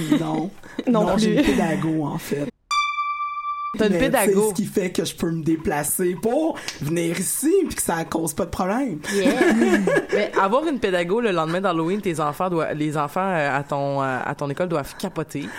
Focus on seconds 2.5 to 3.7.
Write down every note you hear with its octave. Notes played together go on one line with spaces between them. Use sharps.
D6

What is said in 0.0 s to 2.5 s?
Non. Non j'ai plus. une pédago, en fait.